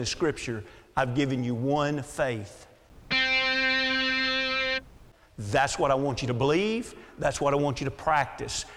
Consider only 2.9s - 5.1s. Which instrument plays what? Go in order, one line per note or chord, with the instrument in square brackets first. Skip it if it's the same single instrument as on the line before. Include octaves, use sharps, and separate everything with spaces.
[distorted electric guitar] C4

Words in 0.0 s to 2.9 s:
Scripture, I've given you one faith.